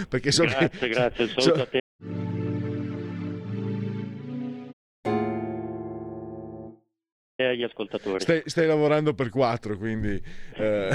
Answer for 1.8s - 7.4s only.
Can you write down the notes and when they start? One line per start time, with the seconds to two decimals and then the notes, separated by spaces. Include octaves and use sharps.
1.99 G#2 B2 F3 D4 A4
3.37 A2 C#3 G3 A4
4.15 C#3 B3
5.05 D#2 A2 F4 G#4 F#5